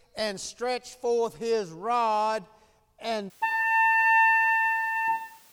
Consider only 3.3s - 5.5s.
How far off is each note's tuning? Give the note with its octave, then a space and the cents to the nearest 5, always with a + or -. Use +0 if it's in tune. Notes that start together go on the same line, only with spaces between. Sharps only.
A5 +35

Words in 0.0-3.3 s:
and stretch forth his rod and